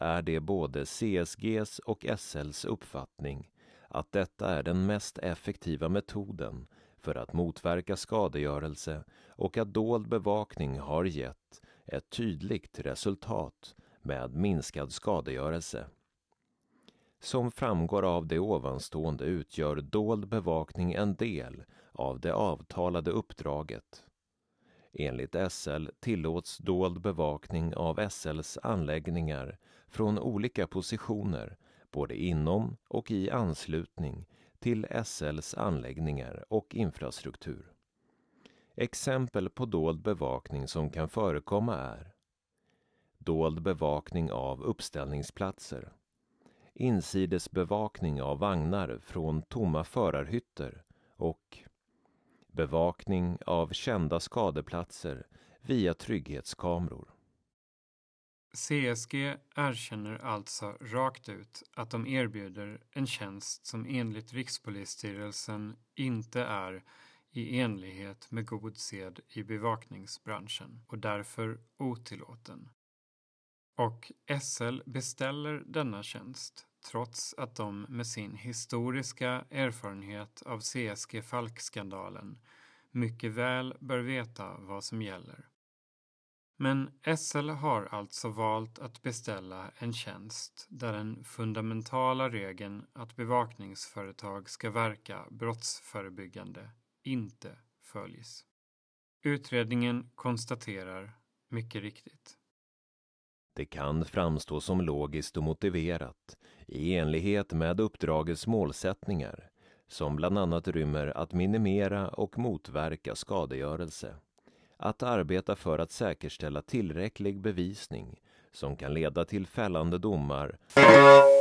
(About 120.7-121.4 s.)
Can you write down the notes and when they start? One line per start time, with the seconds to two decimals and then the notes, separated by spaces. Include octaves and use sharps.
120.77 C#3
120.82 A#2
120.88 A2
120.94 C#3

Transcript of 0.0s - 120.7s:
är det både CSGs och SLs uppfattning att detta är den mest effektiva metoden för att motverka skadegörelse och att dold bevakning har gett ett tydligt resultat med minskad skadegörelse. Som framgår av det ovanstående utgör dold bevakning en del av det avtalade uppdraget. Enligt SL tillåts dold bevakning av SLs anläggningar från olika positioner, både inom och i anslutning till SLs anläggningar och infrastruktur. Exempel på dold bevakning som kan förekomma är dold bevakning av uppställningsplatser, insidesbevakning av vagnar från tomma förarhytter och bevakning av kända skadeplatser via trygghetskameror. CSG erkänner alltså rakt ut att de erbjuder en tjänst som enligt Rikspolisstyrelsen inte är i enlighet med god sed i bevakningsbranschen och därför otillåten. Och SL beställer denna tjänst trots att de med sin historiska erfarenhet av CSG Falk-skandalen mycket väl bör veta vad som gäller. Men SL har alltså valt att beställa en tjänst där den fundamentala regeln att bevakningsföretag ska verka brottsförebyggande inte följs. Utredningen konstaterar mycket riktigt. Det kan framstå som logiskt och motiverat i enlighet med uppdragets målsättningar som bland annat rymmer att minimera och motverka skadegörelse att arbeta för att säkerställa tillräcklig bevisning som kan leda till fällande domar